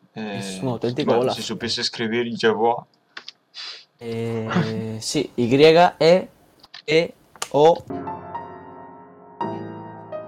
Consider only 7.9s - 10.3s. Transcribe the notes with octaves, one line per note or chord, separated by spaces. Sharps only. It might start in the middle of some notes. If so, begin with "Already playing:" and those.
Already playing: G#1 F#2 C#3 F3 G#3
A5
A#5
A#1 A2 E3 G3 A#5
D#5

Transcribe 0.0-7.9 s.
Es un auténtico bueno. Si supiese escribir, llevó. Eh, sí, Y-E-E-O-A-H.